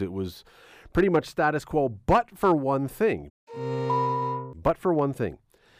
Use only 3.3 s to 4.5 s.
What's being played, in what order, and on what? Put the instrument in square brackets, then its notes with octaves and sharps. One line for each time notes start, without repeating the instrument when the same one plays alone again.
[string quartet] C3 A#4
[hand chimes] B5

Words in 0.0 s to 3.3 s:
It was pretty much status quo, but for one thing.